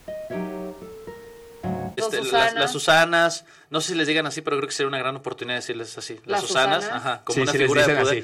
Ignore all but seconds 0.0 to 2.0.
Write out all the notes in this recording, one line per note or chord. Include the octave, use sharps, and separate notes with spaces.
D#5
F#3 D#4 G4 A#4 C#5 E5
A4
A#4
D2 G#2 C#3 F#3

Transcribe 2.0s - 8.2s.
este, Susanas. Las, las, Susanas, no sé si les digan así, pero creo que sería una gran oportunidad decirles así. Las, las Susanas, Susanas, ajá, como sí, una sí figura de poder.